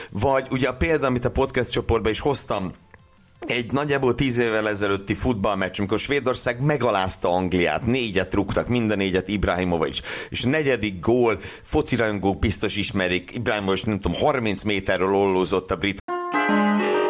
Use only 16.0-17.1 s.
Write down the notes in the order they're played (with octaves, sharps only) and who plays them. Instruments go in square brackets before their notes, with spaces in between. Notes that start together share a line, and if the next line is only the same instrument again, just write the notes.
[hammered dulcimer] F4
[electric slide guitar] D4 [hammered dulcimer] G#4 C5 E5
[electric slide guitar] G#3 [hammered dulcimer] D4
[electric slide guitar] F#4 G#4
[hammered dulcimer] D#4